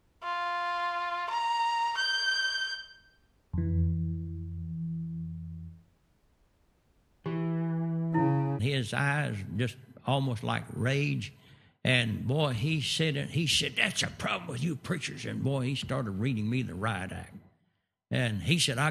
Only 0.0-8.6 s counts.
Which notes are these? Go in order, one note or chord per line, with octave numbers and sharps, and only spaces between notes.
F4
A#5
G6
F2 E3
E3 G4
C#3 E4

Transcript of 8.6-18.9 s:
his eyes, just almost like rage. And boy, he said, he said, that's a problem with you preachers. And boy, he started reading me the riot act. And he said, I